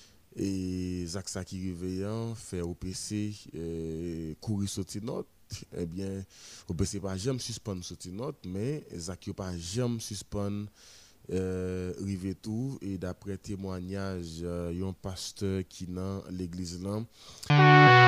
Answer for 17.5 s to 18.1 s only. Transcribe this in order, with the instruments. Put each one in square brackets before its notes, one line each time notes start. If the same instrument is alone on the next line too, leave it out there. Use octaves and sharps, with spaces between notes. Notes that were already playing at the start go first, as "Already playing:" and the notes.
Already playing: [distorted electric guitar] D3
[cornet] F#4
[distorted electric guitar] B2